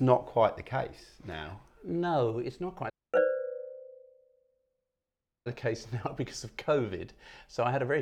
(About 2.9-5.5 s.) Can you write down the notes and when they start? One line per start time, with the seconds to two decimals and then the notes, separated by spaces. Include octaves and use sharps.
3.14 B4 C5 D5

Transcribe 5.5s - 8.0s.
the case now because of COVID. So I had a very